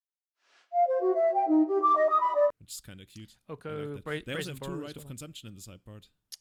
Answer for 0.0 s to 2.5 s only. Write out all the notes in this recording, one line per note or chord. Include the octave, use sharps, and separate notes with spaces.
F5
C5
F#4
E5
G5
D#4
G4
D6
D#5
D#6
B5
D5